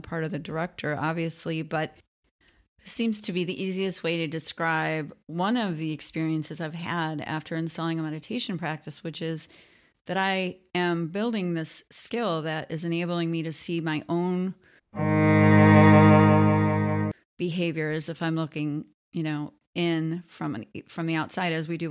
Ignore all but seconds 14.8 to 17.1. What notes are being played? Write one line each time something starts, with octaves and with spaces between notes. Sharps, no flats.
G#2 D#3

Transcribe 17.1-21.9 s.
behavior as if I'm looking, you know, in from from the outside as we do